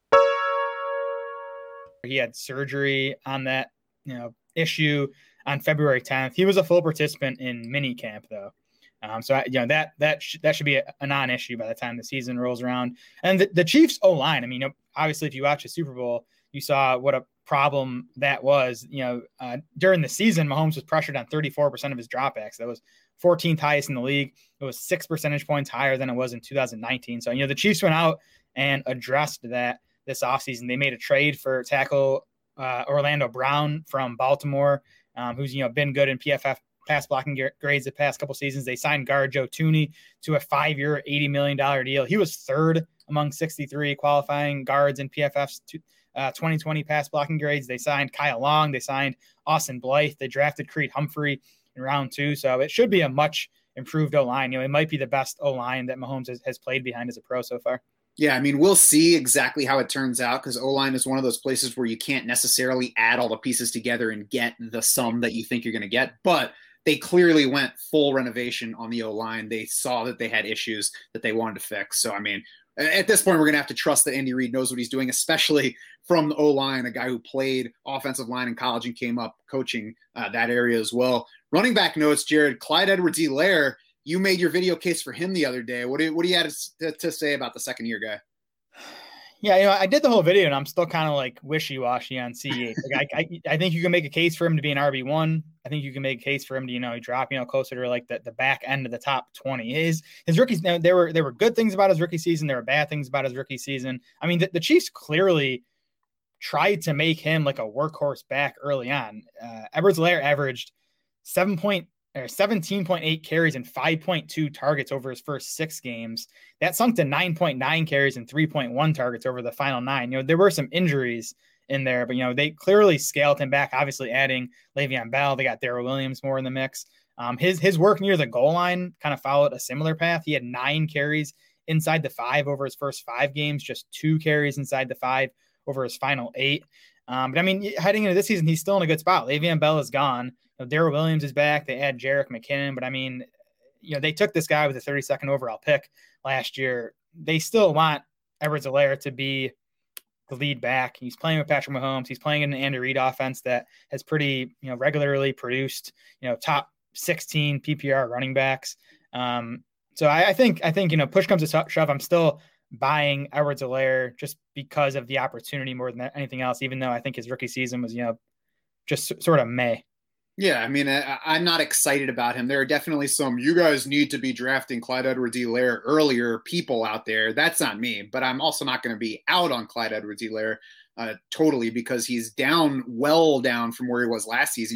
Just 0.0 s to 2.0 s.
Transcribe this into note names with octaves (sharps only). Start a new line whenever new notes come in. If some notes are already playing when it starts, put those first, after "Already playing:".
A#4 C#5 E6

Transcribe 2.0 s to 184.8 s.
He had surgery on that you know issue on February 10th. He was a full participant in mini camp though. Um, so I, you know that that sh- that should be a, a, non-issue by the time the season rolls around. And the, the Chiefs O line. I mean, obviously, if you watch the Super Bowl, you saw what a problem that was. You know, uh, during the season, Mahomes was pressured on 34% of his dropbacks. That was 14th highest in the league. It was six percentage points higher than it was in 2019. So, you know, the Chiefs went out and addressed that this offseason. They made a trade for tackle uh, Orlando Brown from Baltimore, um, who's, you know, been good in PFF pass blocking grades the past couple seasons. They signed guard Joe Thuney to a five year, $80 million deal. He was third among 63 qualifying guards in PFF's uh, 2020 pass blocking grades. They signed Kyle Long. They signed Austin Blythe. They drafted Creed Humphrey in round two. So it should be a much improved O line. You know, it might be the best O line that Mahomes has, has played behind as a pro so far. Yeah, I mean, we'll see exactly how it turns out because O line is one of those places where you can't necessarily add all the pieces together and get the sum that you think you're going to get. But they clearly went full renovation on the O line. They saw that they had issues that they wanted to fix. So, I mean, at this point, we're going to have to trust that Andy Reid knows what he's doing, especially from the O line, a guy who played offensive line in college and came up coaching uh, that area as well. Running back notes, Jared Clyde Edwards-Helaire. You made your video case for him the other day. What do you, what do you have to, to say about the second year guy? Yeah, you know, I did the whole video, and I'm still kind of like wishy washy on CEH. Like, I, I, I, think you can make a case for him to be an RB one. I think you can make a case for him to, you know, drop, you know, closer to like the, the back end of the top twenty. His his rookies, now, there were there were good things about his rookie season. There were bad things about his rookie season. I mean, the, the Chiefs clearly tried to make him like a workhorse back early on. Uh, Edwards-Helaire averaged seven point 17.8 carries and 5.2 targets over his first six games. That sunk to 9.9 carries and 3.1 targets over the final nine. You know, there were some injuries in there, but you know, they clearly scaled him back, obviously adding Le'Veon Bell. They got Darrel Williams more in the mix. Um, his his work near the goal line kind of followed a similar path. He had nine carries inside the five over his first five games, just two carries inside the five over his final eight. Um, but I mean, heading into this season, he's still in a good spot. Le'Veon Bell is gone. Know, Darrel Williams is back. They add Jerick McKinnon, but I mean, you know, they took this guy with a 32nd overall pick last year. They still want Edwards-Helaire to be the lead back. He's playing with Patrick Mahomes. He's playing in an Andy Reid offense that has pretty, you know, regularly produced, you know, top 16 PPR running backs. Um, so I, I, think, I think, you know, push comes to shove. I'm still buying Edwards Helaire just because of the opportunity more than anything else, even though I think his rookie season was, you know, just sort of May. Yeah, I mean, I, am not excited about him. There are definitely some you guys need to be drafting Clyde Edwards-Helaire earlier people out there. That's not me, but I'm also not going to be out on Clyde Edwards-Helaire uh, totally because he's down, well down from where he was last season.